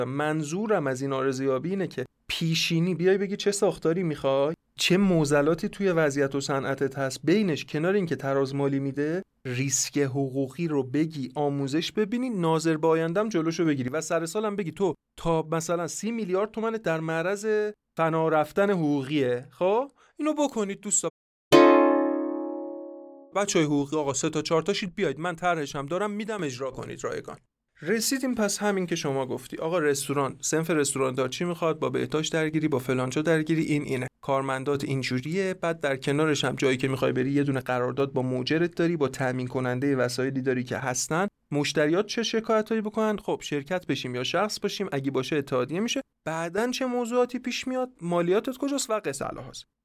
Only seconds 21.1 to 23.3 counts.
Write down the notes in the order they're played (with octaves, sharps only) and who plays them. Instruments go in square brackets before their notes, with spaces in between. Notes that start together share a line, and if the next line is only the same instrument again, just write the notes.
[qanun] C#4 D#4 F4 A4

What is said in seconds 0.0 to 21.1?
منظورم از این آرزیابی اینه که پیشینی بیای بگی چه ساختاری می‌خوای؟ چه موزلاتی توی وضعیت و صنعتت هست؟ بینش کنار اینکه تراز مالی میده ریسک حقوقی رو بگی آموزش ببینی ناظر با آیندم جلوشو بگیری و سر سالم بگی تو تا مثلا سی میلیارد تومن در معرض فنا رفتن حقوقیه خب؟ اینو بکنید دوستا.